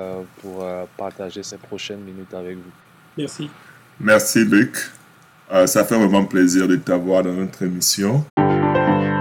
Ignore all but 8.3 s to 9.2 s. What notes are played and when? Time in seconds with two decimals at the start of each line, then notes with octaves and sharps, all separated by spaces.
8.37 G2 D3 G4
8.49 F4
8.63 D4
8.75 C5
8.87 G2 D3